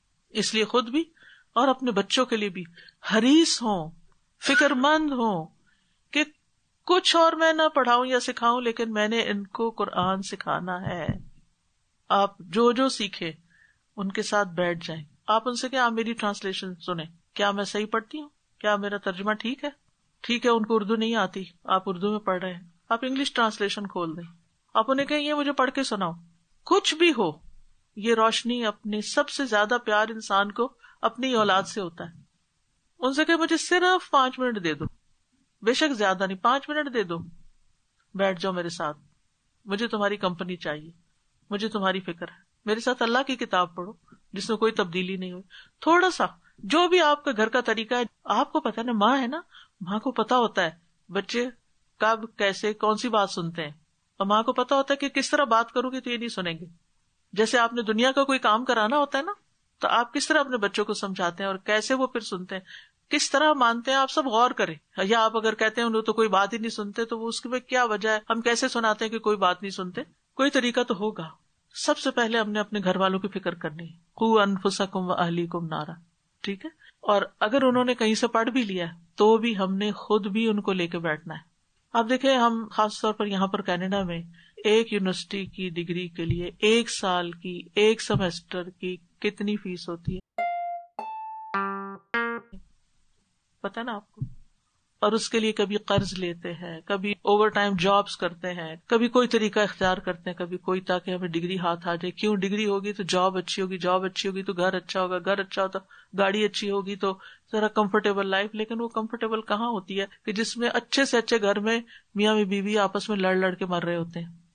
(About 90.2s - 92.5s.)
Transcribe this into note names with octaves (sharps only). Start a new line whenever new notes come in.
F5
A5
G3
A#3